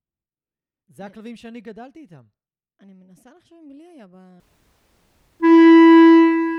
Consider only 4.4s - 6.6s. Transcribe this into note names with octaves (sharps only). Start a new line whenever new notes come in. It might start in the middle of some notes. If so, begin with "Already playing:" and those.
E4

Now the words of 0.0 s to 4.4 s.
זה הכלבים שאני גדלתי איתם. אני מנסה לחשוב אם לי היה ב...